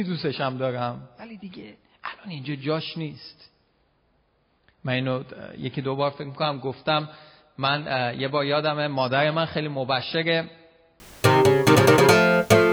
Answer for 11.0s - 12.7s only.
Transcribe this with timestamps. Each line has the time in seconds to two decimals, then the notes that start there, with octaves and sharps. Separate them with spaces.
11.24 C3 D#3
11.45 C#3
11.67 C3 D#3
11.77 C#3 F3
11.87 C3 D#3
11.98 C#3 F3
12.09 F3 A3
12.50 F3 A3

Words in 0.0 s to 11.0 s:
دوستشم دارم. ولی دیگه الان اینجا جاش نیست. من اینو یکی دو بار فکر می‌کنم گفتم. من یه بار یادم مادر من خیلی مبشر